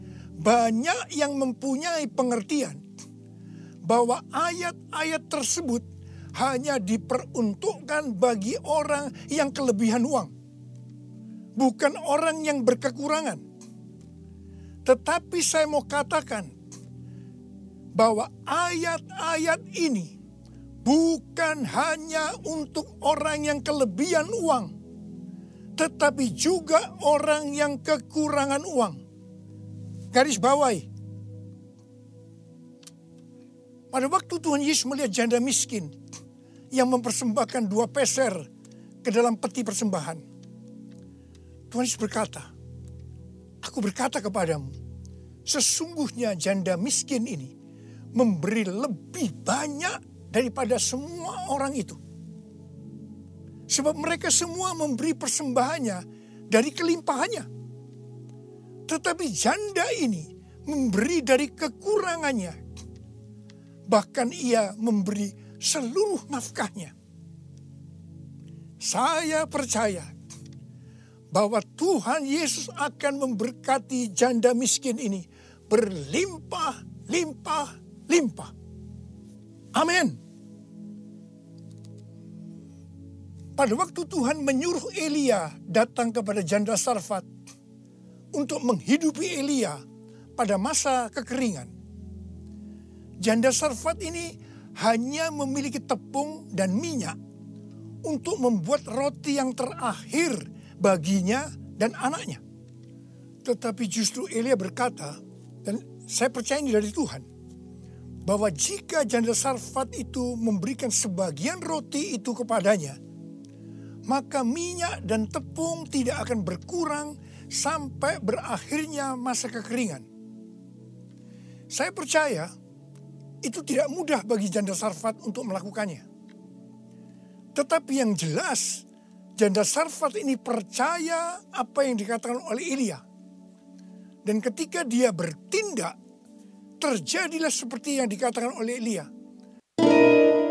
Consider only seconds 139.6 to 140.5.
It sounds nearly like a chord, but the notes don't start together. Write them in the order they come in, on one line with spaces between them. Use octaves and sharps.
E4 D4 A#4 D#5